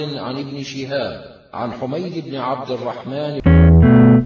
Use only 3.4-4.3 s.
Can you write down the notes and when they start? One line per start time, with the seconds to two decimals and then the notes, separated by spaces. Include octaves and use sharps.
3.46 E2 C#4
3.82 B2 A3